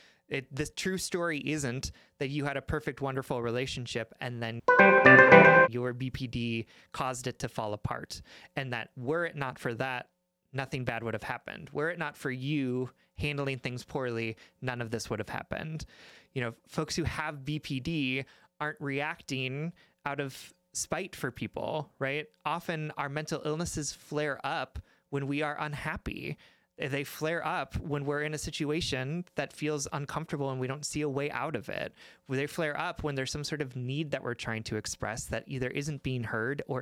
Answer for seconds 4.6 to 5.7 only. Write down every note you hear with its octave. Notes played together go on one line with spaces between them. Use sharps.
B4
G3 C5
C3 D5
C5
E3 G3 B4
C5